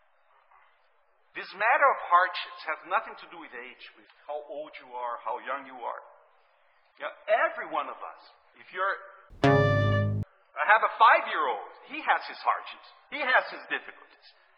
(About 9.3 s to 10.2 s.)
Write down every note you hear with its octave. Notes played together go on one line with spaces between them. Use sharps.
G#1 C#3 D5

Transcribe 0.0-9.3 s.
This matter of hardships has nothing to do with age, with how old you are, how young you are. You know, every one of us, if you're,